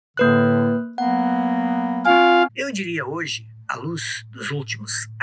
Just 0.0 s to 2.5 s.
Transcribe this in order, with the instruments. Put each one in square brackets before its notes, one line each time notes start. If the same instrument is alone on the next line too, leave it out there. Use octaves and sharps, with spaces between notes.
[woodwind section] A2 D3 [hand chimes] A#3 B4 F#6
[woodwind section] F#3 A#3 B3 [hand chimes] F#5
[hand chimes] C4 G#5 [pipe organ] F4 F5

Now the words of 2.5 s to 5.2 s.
Eu diria hoje à luz dos últimos